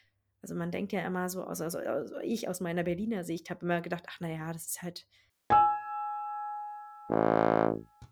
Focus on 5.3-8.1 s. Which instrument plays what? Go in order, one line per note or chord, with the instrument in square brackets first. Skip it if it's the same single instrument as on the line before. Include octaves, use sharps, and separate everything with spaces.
[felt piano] G#5 E6
[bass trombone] A1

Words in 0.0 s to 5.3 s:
also man denkt ja immer so, also, also, ich aus meiner Berliner Sicht habe immer gedacht, ach naja, das ist halt